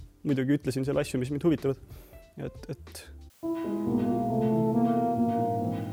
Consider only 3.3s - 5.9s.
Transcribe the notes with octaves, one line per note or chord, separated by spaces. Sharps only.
E4
G#3
B1 A#3
A#2
C3 A3
E3
A#3 B3
B2
A#1 A#3
G#2
E3 C4